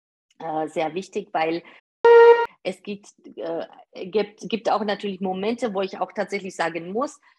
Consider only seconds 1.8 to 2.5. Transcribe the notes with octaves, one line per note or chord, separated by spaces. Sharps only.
A#4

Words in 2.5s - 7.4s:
es gibt, äh, gibt, gibt auch natürlich Momente, wo ich auch tatsächlich sagen muss,